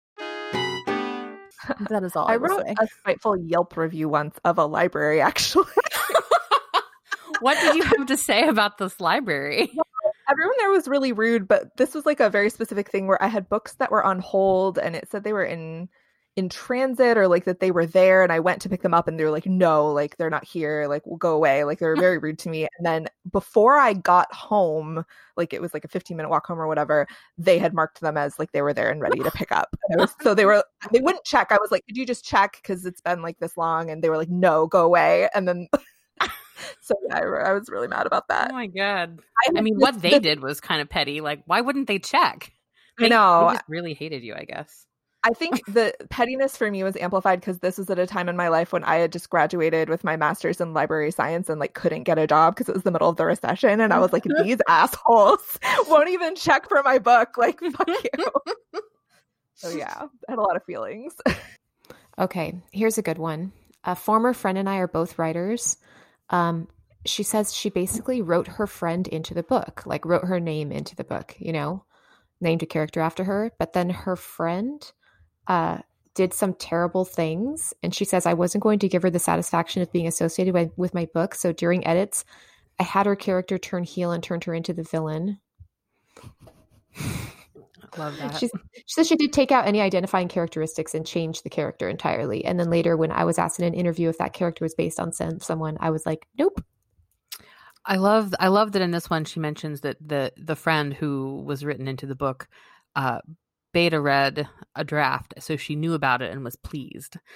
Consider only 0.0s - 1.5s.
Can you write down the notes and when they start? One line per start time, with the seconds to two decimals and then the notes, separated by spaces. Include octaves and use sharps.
0.18 D#4 F4 G#4
0.53 F#2 C3 G#4 B5
0.87 A3 B3 D4 G4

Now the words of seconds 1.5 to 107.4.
That is all I, I wrote say. a spiteful Yelp review once of a library, actually. what did you have to say about this library? everyone there was really rude, but this was like a very specific thing where I had books that were on hold and it said they were in in transit or like that they were there and I went to pick them up and they were like, no, like they're not here. Like we'll go away. Like they were very rude to me. And then before I got home, like it was like a 15 minute walk home or whatever, they had marked them as like they were there and ready to pick up. Was, so they were, they wouldn't check. I was like, could you just check? Cause it's been like this long. And they were like, no, go away. And then so yeah, I, I, was really mad about that. Oh my god! I, I mean, what they the, did was kind of petty. Like, why wouldn't they check? They, I know. They just really hated you, I guess. I think the pettiness for me was amplified because this was at a time in my life when I had just graduated with my master's in library science and like couldn't get a job because it was the middle of the recession. And I was like, these assholes won't even check for my book. Like, fuck you. so yeah, I had a lot of feelings. okay, here's a good one. A former friend and I are both writers. Um, she says she basically wrote her friend into the book, like wrote her name into the book, you know, named a character after her. But then her friend uh, did some terrible things. And she says, I wasn't going to give her the satisfaction of being associated with, with my book. So during edits, I had her character turn heel and turned her into the villain. Love that. She's, she says she did take out any identifying characteristics and change the character entirely. And then later, when I was asked in an interview if that character was based on some, someone, I was like, nope. I love I love that in this one she mentions that the the friend who was written into the book uh, beta read a draft, so she knew about it and was pleased.